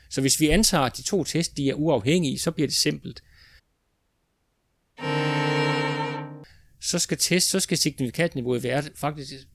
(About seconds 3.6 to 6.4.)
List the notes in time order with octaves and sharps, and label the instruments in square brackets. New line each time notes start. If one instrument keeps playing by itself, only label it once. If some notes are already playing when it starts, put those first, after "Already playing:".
[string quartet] D3 D#3 C4 A4 A#4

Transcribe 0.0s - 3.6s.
Så hvis vi antager, at de to test de er uafhængige, så bliver det simpelt.